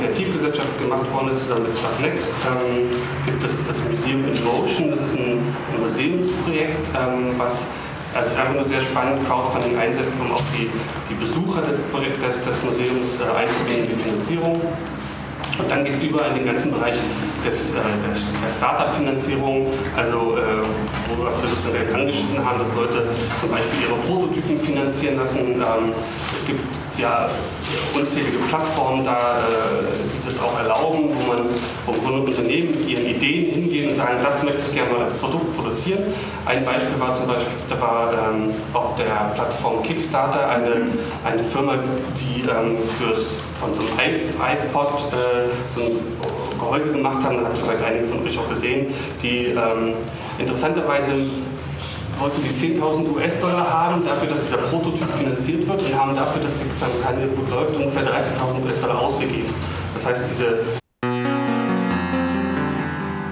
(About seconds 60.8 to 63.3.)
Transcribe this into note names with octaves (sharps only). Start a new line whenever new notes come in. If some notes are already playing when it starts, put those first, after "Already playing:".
B2
C#4
A#3
F#3
F2
C4
G3
D3
E2
G3